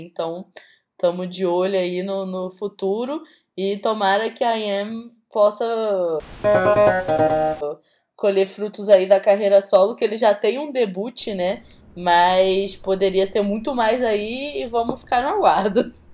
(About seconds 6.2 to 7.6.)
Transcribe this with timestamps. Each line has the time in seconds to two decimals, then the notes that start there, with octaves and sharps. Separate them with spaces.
6.44 G#3
6.54 F#3
6.65 G#3
6.76 G#3
6.87 F#3
7.08 D#3
7.19 D#3
7.30 D#3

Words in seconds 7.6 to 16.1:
colher frutos aí da carreira solo, que ele já tem um debut, né? Mas poderia ter muito mais aí e vamos ficar no aguardo.